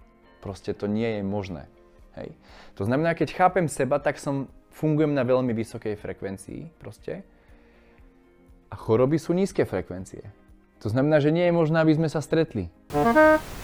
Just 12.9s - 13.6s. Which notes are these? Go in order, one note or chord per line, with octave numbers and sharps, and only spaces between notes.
D3
A#3
D#4